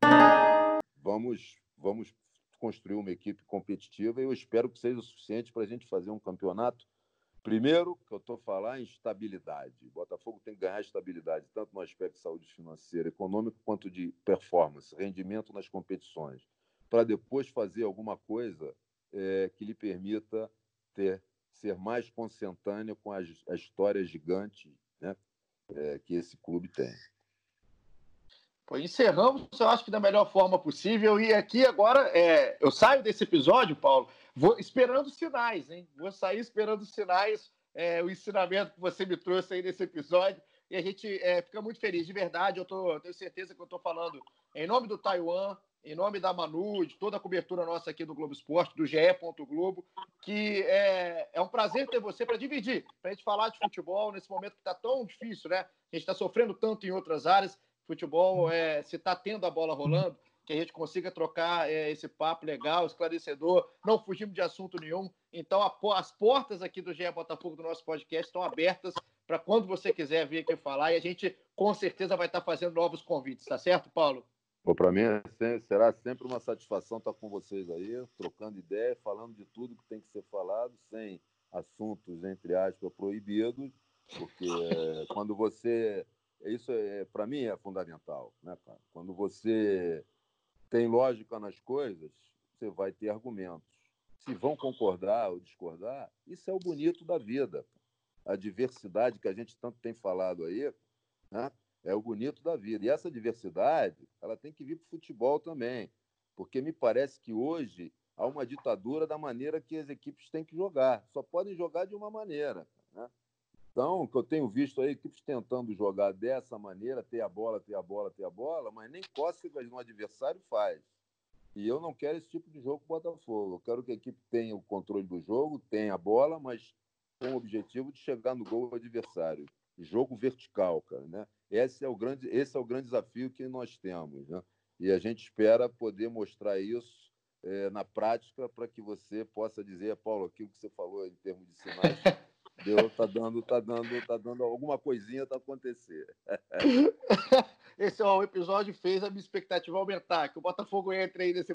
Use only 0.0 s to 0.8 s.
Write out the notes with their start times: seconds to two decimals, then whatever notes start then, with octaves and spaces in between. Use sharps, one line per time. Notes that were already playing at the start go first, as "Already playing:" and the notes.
0.03 D4
0.11 D#4
0.20 G#4